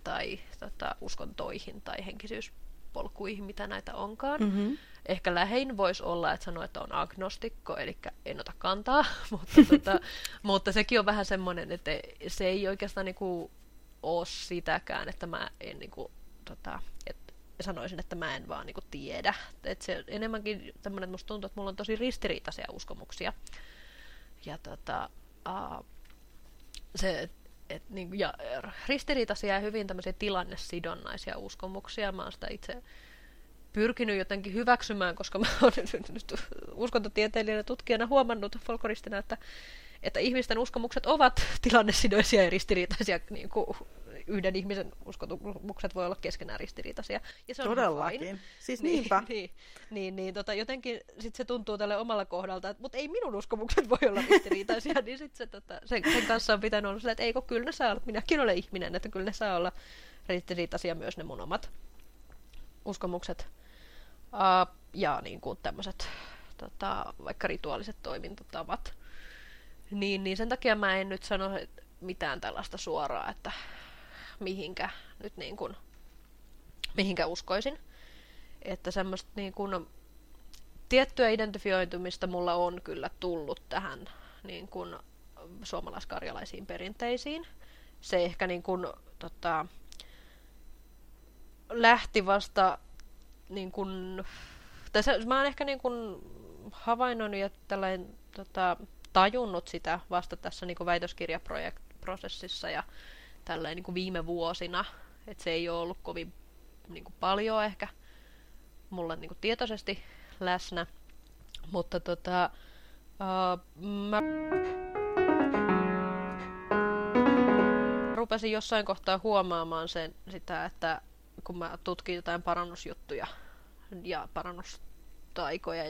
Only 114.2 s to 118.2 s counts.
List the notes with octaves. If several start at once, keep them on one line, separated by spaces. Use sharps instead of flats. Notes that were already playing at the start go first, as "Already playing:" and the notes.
Already playing: D#4
F#4
G#4
F#4
D#4
C#4
G#3
F#3
G#3
B3
C#4
B3
G#3
G#3